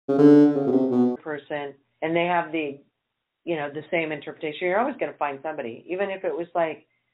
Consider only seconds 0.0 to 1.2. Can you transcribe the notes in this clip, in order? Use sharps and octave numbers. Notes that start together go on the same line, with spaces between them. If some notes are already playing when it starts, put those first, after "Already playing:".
C#3
D3
C#3
B2
C3
B2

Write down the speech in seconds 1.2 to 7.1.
person and they have the, you know, the same interpretation. You're always going to find somebody, even if it was like